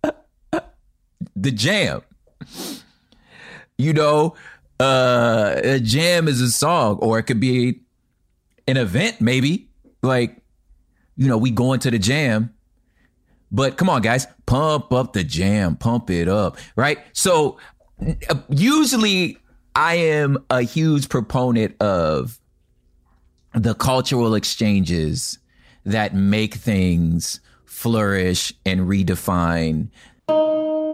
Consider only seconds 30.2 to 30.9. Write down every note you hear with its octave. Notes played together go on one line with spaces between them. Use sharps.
D#4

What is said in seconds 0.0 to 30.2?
the jam. You know, uh, a jam is a song, or it could be an event, maybe. Like, you know, we going to the jam. But come on, guys, pump up the jam, pump it up, right? So, uh, usually, I am a huge proponent of the cultural exchanges that make things flourish and redefine